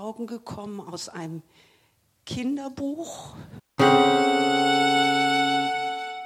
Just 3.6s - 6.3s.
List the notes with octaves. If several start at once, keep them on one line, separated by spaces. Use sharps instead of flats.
C#3 C4 A4 F#5